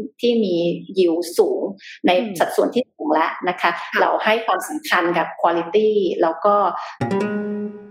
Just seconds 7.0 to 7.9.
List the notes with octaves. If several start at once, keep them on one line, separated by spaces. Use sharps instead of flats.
A#2
G3
G#3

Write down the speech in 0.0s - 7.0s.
ที่มียิวสูงในสัดส่วนที่สูงแล้วนะคะ เราให้ความสำคัญกับคุณภาพแล้วก็